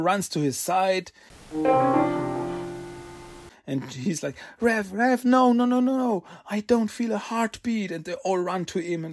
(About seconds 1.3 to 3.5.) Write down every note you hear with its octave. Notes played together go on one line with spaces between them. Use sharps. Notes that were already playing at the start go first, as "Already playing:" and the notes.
D#3
C4
C3
C#4
F3 D4
C3
F3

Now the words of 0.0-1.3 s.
runs to his side